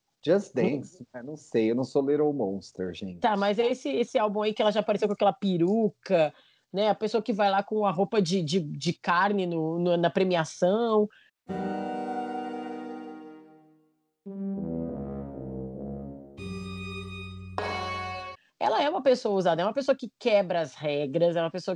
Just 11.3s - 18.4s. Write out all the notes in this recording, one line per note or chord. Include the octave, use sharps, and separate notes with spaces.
D#3 G3 B3 F#5
G3
E2
C#2
C2
C#2
A1 F#2 G4 D#6
G#3 F#4 C#5 F#5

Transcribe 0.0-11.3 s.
Just Dance, hum. não sei, eu não sou Little Monster, gente. Tá, mas é esse, esse álbum aí que ela já apareceu com aquela peruca, né? A pessoa que vai lá com a roupa de, de, de carne no, no, na premiação.